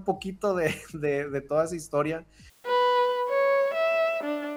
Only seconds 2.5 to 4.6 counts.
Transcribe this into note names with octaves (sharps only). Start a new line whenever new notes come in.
B4
C#5
E5
D4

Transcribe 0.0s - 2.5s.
poquito de, de, de toda esa historia.